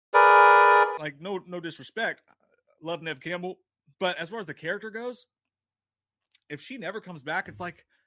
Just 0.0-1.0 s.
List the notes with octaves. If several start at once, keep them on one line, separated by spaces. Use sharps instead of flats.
G#4 A#4 B4 D5